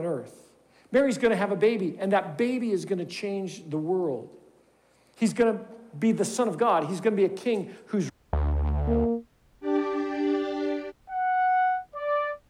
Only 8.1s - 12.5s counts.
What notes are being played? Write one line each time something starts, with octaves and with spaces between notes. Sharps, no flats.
D2
A#3
D4 G4 D5
F#5
D5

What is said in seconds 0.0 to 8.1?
earth. Mary's going to have a baby, and that baby is going to change the world. He's going to be the Son of God. He's going to be a king whose